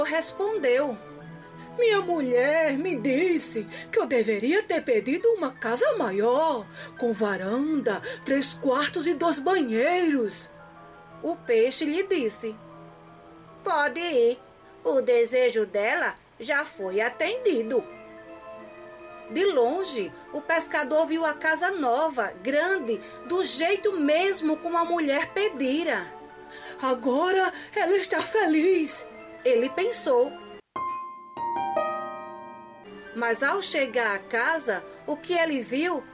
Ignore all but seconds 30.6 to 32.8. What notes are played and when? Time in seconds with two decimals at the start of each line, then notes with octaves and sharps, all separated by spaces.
30.76 C6
31.37 A#5
31.56 G5
31.76 D#5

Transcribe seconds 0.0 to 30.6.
respondeu: Minha mulher me disse que eu deveria ter pedido uma casa maior, com varanda, três quartos e dois banheiros. O peixe lhe disse: Pode ir, o desejo dela já foi atendido. De longe, o pescador viu a casa nova, grande, do jeito mesmo como a mulher pedira. Agora ela está feliz, ele pensou.